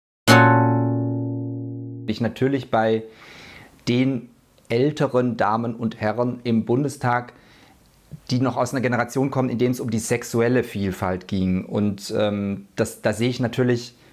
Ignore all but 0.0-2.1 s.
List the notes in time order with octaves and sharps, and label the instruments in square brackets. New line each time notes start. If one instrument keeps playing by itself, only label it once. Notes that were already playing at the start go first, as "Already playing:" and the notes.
[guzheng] A#2 C#4 F#4 A4 C#5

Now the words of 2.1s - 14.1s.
ich natürlich bei den älteren Damen und Herren im Bundestag, die noch aus einer Generation kommen, in denen es um die sexuelle Vielfalt ging. Und ähm, das, da sehe ich natürlich,